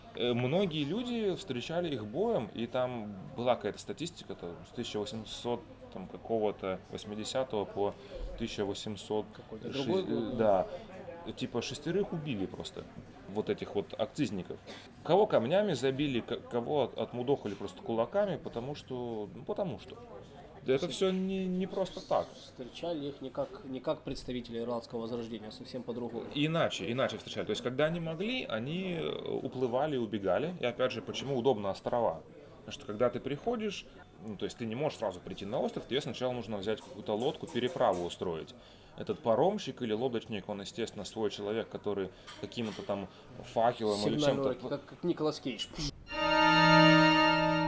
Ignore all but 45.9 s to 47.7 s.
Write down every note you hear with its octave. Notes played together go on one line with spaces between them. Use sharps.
E3 D#4 D5 A5 A#5 F6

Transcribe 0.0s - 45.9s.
Э, Многие люди встречали их боем, и там была какая-то статистика, то с 1800 там, какого-то 80 по 1800 Какой-то другой год, да, типа шестерых убили просто вот этих вот акцизников. Кого камнями забили, кого от- отмудохали просто кулаками, потому что, ну потому что. Это все не, не просто так. Встречали их не как, не как представители ирландского возрождения, а совсем по-другому. Иначе, иначе встречали. То есть, когда они могли, они э, уплывали, убегали. И опять же, почему удобно острова? Потому что когда ты приходишь, ну, то есть ты не можешь сразу прийти на остров, тебе сначала нужно взять какую-то лодку, переправу устроить. Этот паромщик или лодочник, он, естественно, свой человек, который каким-то там факелом или чем-то как, как Николас Кейдж.